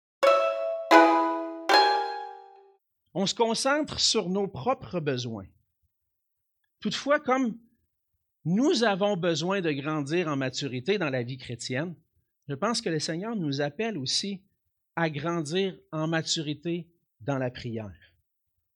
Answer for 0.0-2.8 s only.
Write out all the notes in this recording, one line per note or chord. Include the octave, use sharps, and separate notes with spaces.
C#5 E5
E4 G#4 B4
G4 A#4 G#5